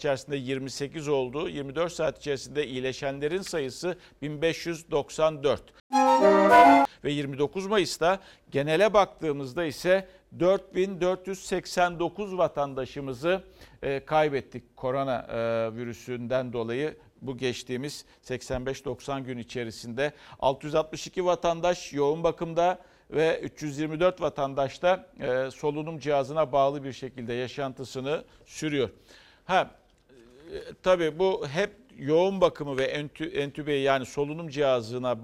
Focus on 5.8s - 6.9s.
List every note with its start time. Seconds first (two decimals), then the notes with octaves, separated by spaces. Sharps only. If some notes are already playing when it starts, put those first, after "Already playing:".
5.93 C4 G#5
6.07 A#5
6.21 G3 D#4 G4 D5 D#5
6.50 G#2 B4 D#5 F5 B5
6.64 C#4 G#5 A5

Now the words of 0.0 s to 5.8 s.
içerisinde 28 oldu. 24 saat içerisinde iyileşenlerin sayısı 1594